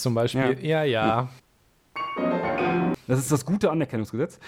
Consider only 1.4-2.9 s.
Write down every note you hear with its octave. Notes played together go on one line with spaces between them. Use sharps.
C#6 C#7 F7
F3 F#3 G#3 B3 C#4 D#5
A4 C5 A5
D#2 D4 F4 C#5 C6 C#7
D2 C3 F3 F#5 D#7
D#3 F#3 G3 B3 C#4